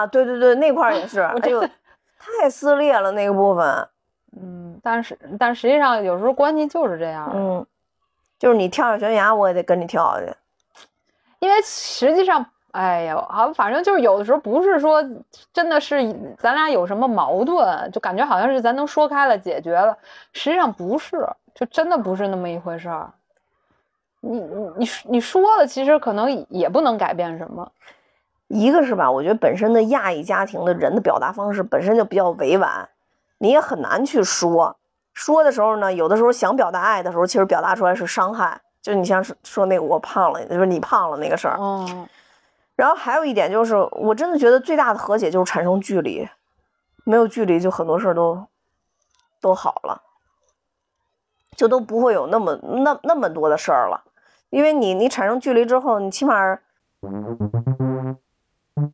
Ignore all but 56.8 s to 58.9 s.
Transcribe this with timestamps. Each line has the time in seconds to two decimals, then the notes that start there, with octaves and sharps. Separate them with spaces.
57.03 G2
57.15 G#2
57.27 A#2
57.40 G#2
57.53 A#2
57.67 C3
57.80 C3
58.77 D3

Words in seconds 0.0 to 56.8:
对对对，那块也是， 哎呦，太撕裂了那个部分。嗯，但是但实际上有时候关系就是这样，嗯，就是你跳下悬崖，我也得跟你跳下去，因为实际上，哎呀，好，反正就是有的时候不是说真的是咱俩有什么矛盾，就感觉好像是咱能说开了解决了，实际上不是，就真的不是那么一回事儿。你你你你说了，其实可能也不能改变什么。一个是吧，我觉得本身的亚裔家庭的人的表达方式本身就比较委婉。你也很难去说，说的时候呢，有的时候想表达爱的时候，其实表达出来是伤害。就你像是说那个我胖了，就是你胖了那个事儿。嗯。然后还有一点就是，我真的觉得最大的和解就是产生距离，没有距离就很多事儿都都好了，就都不会有那么那那么多的事儿了。因为你你产生距离之后，你起码